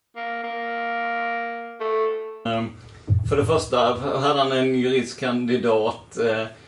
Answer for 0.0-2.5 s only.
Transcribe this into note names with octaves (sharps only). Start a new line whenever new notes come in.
A#3
A#3
A3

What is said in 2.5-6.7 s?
Eh, för det första hade han en juridisk kandidat. Eh,